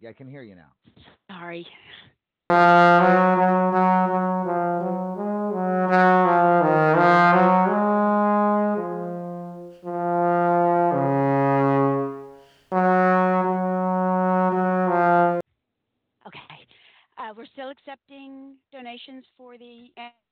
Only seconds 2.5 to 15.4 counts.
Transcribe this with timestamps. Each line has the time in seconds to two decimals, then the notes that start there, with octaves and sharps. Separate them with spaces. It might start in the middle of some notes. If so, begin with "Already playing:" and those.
Already playing: F3
3.01 F#3
3.37 F#3
3.73 F#3
4.09 F#3
4.45 F3
4.80 F#3
5.17 G#3
5.53 F#3
5.89 F#3
6.25 F3
6.61 D#3
6.96 F3
7.33 F#3
7.68 G#3
8.77 F3
9.85 F3
10.92 C#3
12.72 F#3
13.44 F#3
14.52 F#3
14.88 F3